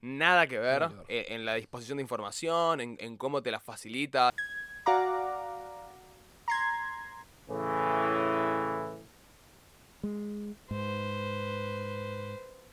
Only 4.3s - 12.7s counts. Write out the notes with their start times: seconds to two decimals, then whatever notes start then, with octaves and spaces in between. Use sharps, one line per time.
4.38 G#6
4.86 F#4 D5 F5 F#5 A#5 D6
6.48 A#5 C6 G#6
7.49 A2 C#3 E3
10.03 G#3
10.71 G#2 B4 C5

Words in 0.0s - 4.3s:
Nada que ver, eh, en la disposición de información, en, en cómo te la facilita,